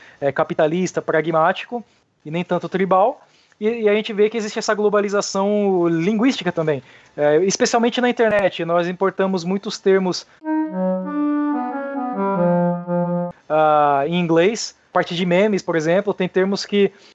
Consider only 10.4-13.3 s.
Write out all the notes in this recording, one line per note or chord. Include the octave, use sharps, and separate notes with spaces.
D#4
F#3
D4
B3
C#4
B3
G3
F3
F3
F3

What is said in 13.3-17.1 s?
uh, em inglês, a partir de memes, por exemplo, tem termos que